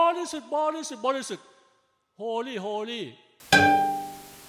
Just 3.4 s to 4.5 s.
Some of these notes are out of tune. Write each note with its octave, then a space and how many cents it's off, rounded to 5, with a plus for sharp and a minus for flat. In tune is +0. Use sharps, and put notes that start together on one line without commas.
G5 +15